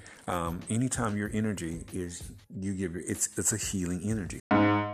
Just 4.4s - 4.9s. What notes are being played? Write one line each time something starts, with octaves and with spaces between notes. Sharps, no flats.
G#2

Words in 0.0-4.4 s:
Um, anytime your energy is you give your it's it's a healing energy.